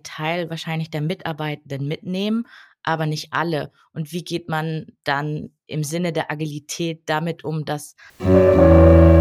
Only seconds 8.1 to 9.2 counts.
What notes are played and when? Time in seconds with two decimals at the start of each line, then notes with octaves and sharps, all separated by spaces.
8.23 F#2
8.34 D5
8.47 D5
8.58 E2 C#5